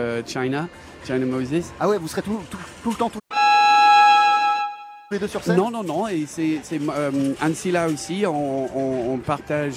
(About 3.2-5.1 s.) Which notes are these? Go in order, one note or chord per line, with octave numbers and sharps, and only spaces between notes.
G#5 E6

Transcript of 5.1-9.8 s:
les deux sur scène Non, non, non. Et c'est euh, Ancilla aussi. On, on- on partage,